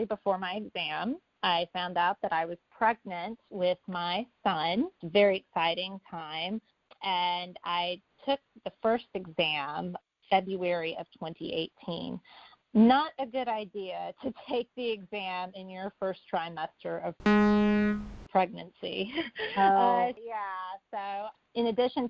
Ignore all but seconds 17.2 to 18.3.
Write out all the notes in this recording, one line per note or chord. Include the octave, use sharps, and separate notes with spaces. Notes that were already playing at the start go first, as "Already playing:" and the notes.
G#3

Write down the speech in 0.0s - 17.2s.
before my exam, I found out that I was pregnant with my son. Very exciting time. And I took the first exam February of 2018. not a good idea to take the exam in your first trimester of